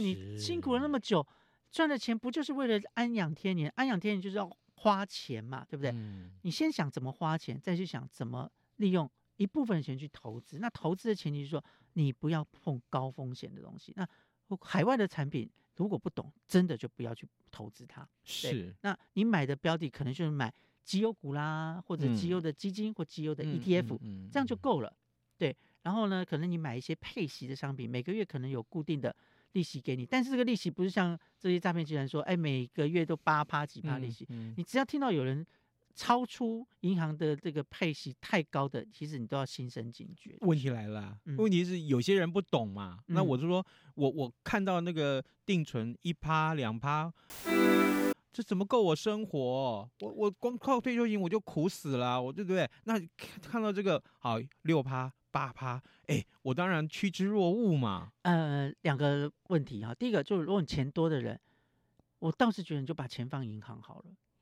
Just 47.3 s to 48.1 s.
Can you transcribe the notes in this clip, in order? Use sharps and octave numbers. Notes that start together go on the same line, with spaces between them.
G3 B3 D4 E4